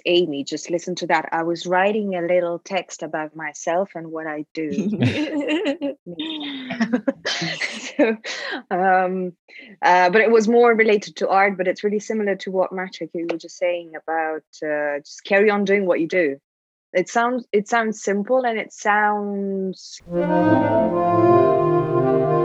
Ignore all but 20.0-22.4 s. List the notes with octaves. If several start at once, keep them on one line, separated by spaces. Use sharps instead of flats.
F3
D4
F3 D#4
A2
C4
A2 D4
A3
F3
F3 F4
A2
C3
D#3
D#3
C3
C3 F4
D#3 G4
F4
D#3 F4